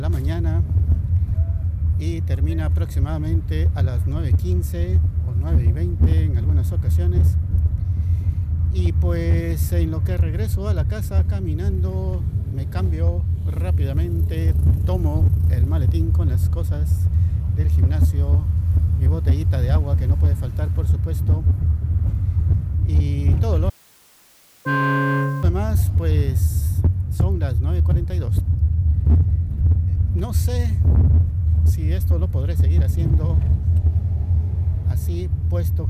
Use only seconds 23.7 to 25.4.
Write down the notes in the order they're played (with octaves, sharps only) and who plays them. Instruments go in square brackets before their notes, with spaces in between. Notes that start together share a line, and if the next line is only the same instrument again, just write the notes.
[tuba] C#3 [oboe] C5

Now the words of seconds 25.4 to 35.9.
demás pues son las 9.42. No sé si esto lo podré seguir haciendo así, puesto